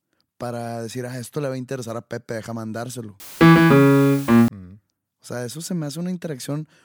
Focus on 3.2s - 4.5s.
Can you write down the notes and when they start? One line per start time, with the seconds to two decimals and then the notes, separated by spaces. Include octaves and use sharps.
3.41 E3
3.56 E3
3.70 C#3
4.28 A#2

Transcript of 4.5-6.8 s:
Mm. O sea, eso se me hace una interacción,